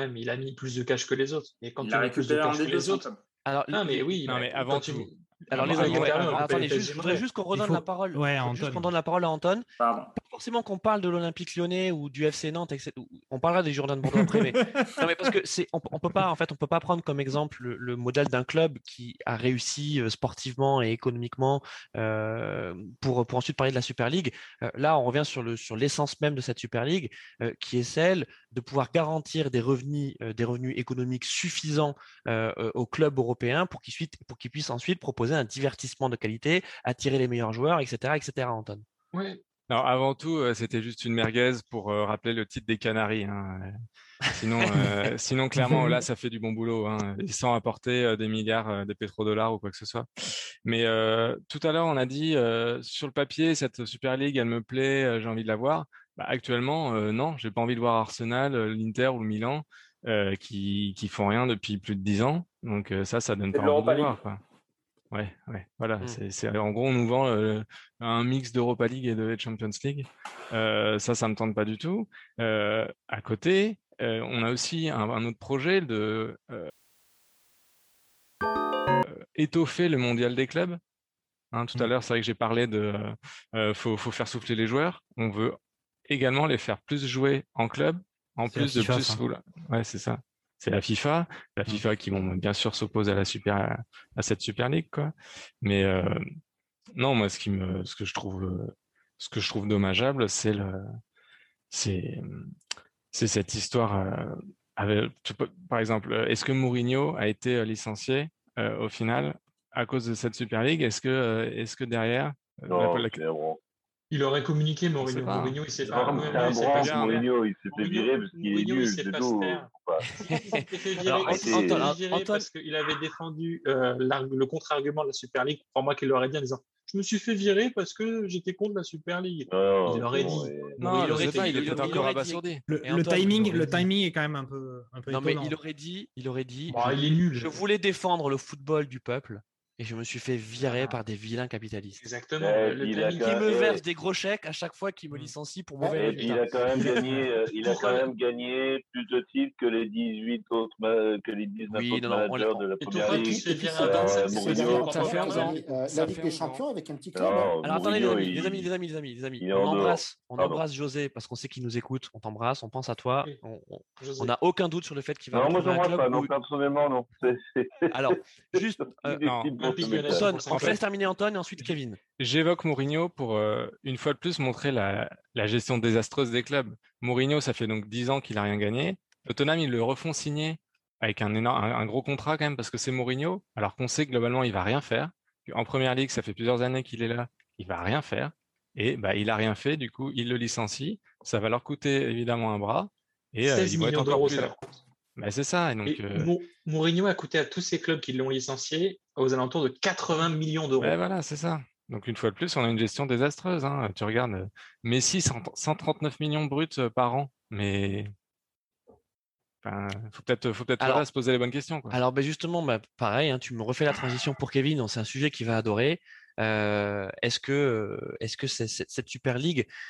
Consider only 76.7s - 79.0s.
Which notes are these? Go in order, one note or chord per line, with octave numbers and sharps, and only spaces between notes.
A3 G#4 B4 E5 A5 D6 G6
D4 F#4 D#6
C5
C#3 A#3 F#4 C5 C#5 A#5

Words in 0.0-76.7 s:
même. Il a mis plus de cash que les autres. Et quand il tu a mets plus de cash que les autres. Alors, non, mais oui, non, mais avant tout, alors les amis, attendez, juste, je voudrais juste qu'on redonne la parole. Ouais, juste qu'on donne la parole à Anton. Pardon. Pas forcément qu'on parle de l'Olympique Lyonnais ou du FC Nantes, etc. On parlera des Jordan Bordeaux après, mais non, mais parce que c'est, on, on, peut pas, en fait, on peut pas prendre comme exemple le, modèle d'un club qui a réussi euh, sportivement et économiquement euh, pour pour ensuite parler de la Super League. Euh, là, on revient sur le sur l'essence même de cette Super League, euh, qui est celle de pouvoir garantir des revenus des revenus économiques suffisants aux clubs européens pour qu'ils pour qu'ils puissent ensuite proposer un divertissement de qualité, attirer les meilleurs joueurs, etc., etc. Anton. Oui. Alors avant tout, euh, c'était juste une merguez pour euh, rappeler le titre des Canaries. Hein. Sinon, euh, sinon clairement là, ça fait du bon boulot, hein, sans apporter des milliards, des pétrodollars ou quoi que ce soit. Mais tout à l'heure, on a dit sur le papier, cette Super League, elle me plaît, j'ai envie de la voir. Bah, actuellement, non, j'ai pas envie de voir Arsenal, l'Inter ou le Milan qui qui font rien depuis plus de dix ans. Donc ça, ça donne pas envie de voir. Quoi. Ouais, ouais, voilà. Mm. C'est, en gros, on nous vend euh, un mix d'Europa League et de Champions League. Euh, ça, ça me tente pas du tout. Euh, à côté, euh, on a aussi un, autre projet de